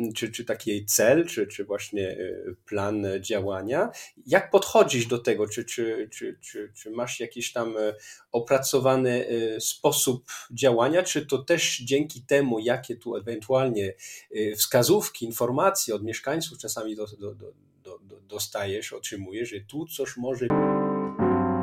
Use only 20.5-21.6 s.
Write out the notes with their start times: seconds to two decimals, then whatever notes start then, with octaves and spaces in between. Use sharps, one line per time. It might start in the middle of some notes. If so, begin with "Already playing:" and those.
Already playing: D3 G3 C4 D#4
21.19 G2 F#3 C4 F#4